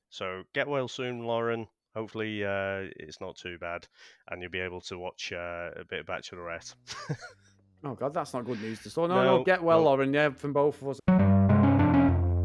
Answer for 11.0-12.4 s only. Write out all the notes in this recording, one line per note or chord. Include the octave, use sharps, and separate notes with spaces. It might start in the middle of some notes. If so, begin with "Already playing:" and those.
F#3
G2 G3
C3 G#3
C#4
F2 D4
C#4
F2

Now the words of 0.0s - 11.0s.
So get well soon, Lauren. Hopefully, uh, it's not too bad, and you'll be able to watch uh, a bit of Bachelorette. Oh God, that's not good news to store. No, no, No, get well, no. Lauren. Yeah, from both of us.